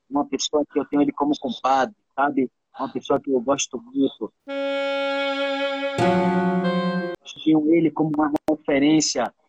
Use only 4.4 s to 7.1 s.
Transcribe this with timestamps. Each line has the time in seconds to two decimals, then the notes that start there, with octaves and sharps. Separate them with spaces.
4.48 C#4
5.98 F3 F#3
6.64 C5